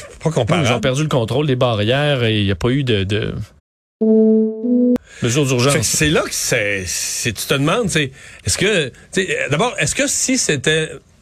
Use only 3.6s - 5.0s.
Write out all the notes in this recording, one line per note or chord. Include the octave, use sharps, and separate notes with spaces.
A3
B3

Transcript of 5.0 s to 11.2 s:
mesures d'urgence. C'est là que c'est, tu te demandes, c'est, est-ce que, d'abord, est-ce que si c'était